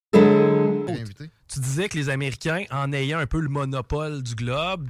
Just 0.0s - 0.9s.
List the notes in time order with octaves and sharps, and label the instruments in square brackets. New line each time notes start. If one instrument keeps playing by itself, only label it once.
[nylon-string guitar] D3 F#3 G#3 E4 G#4 A4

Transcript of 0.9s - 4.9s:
haute. Tu disais que les Américains, en ayant un peu le monopole du globe,